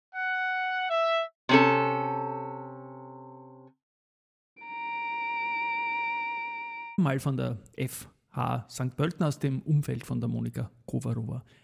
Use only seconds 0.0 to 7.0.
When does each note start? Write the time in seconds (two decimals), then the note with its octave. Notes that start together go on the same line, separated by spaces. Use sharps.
0.15 F#5
0.90 E5
1.49 C3 C#4 A4
4.63 A#5 D7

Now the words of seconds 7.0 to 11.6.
mal von der FH St. Pölten aus dem Umfeld von der Monika Kovarova.